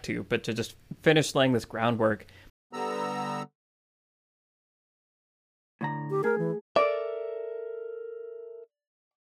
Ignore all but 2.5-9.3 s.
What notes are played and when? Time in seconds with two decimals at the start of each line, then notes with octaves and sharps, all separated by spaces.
2.73 D3 G3 B3 A#5 E6
5.81 A2 D3 A#5
6.10 G4
6.24 A3 G#4 A#4
6.38 E3
6.76 A4 A#4 D5 E5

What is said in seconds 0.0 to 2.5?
to. But to just finish laying this groundwork,